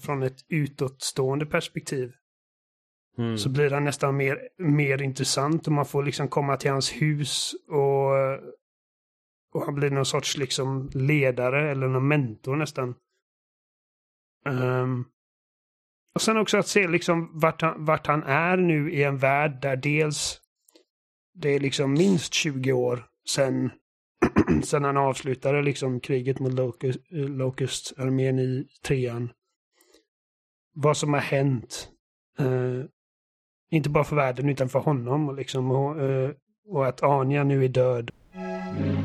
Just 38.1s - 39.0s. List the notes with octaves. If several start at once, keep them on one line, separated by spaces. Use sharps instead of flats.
F#3 E5 G#5
G2 D#3 G#3 C4 C#4